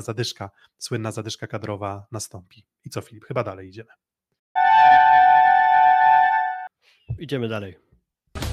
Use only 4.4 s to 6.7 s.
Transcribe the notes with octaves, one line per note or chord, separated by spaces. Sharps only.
F#5 G5 A5 A6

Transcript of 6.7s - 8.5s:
Idziemy dalej.